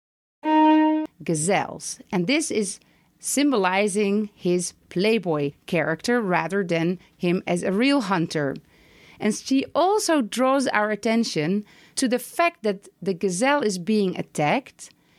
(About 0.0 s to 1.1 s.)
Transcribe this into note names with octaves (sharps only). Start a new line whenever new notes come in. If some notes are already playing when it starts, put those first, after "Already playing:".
D#4